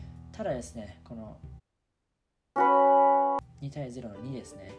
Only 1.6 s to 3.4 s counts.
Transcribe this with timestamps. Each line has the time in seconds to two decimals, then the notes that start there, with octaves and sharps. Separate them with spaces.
2.56 C#4 F#4 B4